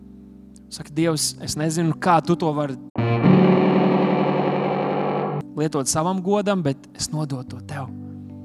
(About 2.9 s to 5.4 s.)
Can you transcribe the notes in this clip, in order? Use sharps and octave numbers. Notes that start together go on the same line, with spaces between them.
A#2
D3 F#3 G3